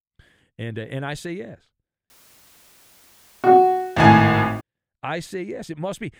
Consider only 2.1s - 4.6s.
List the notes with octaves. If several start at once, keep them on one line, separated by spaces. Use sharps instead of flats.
F#4
G#1 A2 G#5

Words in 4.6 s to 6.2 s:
I say yes. It must be.